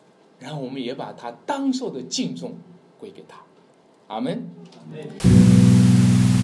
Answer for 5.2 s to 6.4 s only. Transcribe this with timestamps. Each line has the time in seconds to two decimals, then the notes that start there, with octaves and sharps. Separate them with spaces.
5.24 G#2 B2 F#3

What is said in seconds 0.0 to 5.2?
然后我们也把他当受的敬重归给他。阿门。